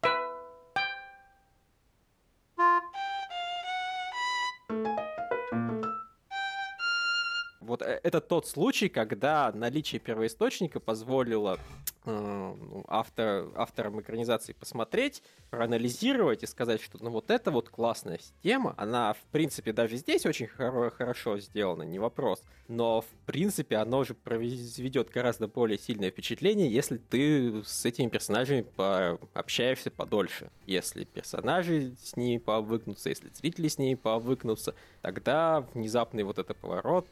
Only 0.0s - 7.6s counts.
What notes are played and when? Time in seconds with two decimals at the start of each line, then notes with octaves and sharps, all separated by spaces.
0.04 B4 E5
0.76 G5
2.58 F4
2.95 G5
3.31 F5
3.65 F#5
4.14 B5
4.70 A3
4.85 G#5
4.97 D#5
5.18 F5
5.31 B4
5.52 A#2
5.69 A3
5.83 E6
6.32 G5
6.80 F6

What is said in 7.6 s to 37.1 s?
Вот э, это тот случай, когда наличие первоисточника позволило Э, ну, автор, авторам экранизации посмотреть, проанализировать и сказать, что ну вот это вот классная тема, она в принципе даже здесь очень хоро- хорошо сделана, не вопрос, но в принципе оно же произведет гораздо более сильное впечатление, если ты с этими персонажами пообщаешься подольше. Если персонажи с ними повыкнутся, если зрители с ними повыкнутся, тогда внезапный вот этот поворот